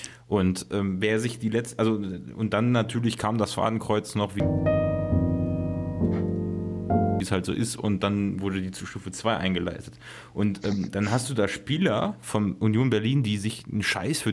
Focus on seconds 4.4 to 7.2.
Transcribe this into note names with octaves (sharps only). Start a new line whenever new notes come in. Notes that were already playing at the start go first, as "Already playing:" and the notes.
Already playing: G1 F2 D#3 D5
D#5
G1 F2 D#3
G2 F3 A3
G2 F3 A3 F5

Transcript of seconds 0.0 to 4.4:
Und ähm, wer sich die letzte, also und dann natürlich kam das Fadenkreuz noch, wie